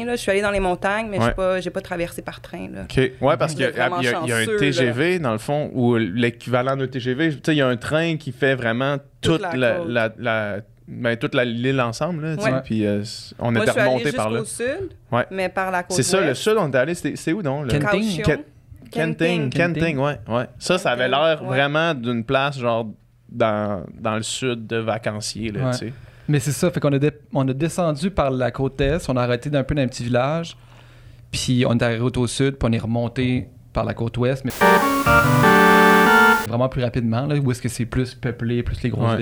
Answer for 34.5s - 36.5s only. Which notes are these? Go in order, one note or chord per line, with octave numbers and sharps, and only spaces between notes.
F#3 G#3 G4 A4 A#4 D5
C#4
D2 A#2 D5 F5 E6
B2 D3
F#3 A3 D4 G4 A4
A3 A#3 A4 F#5 F6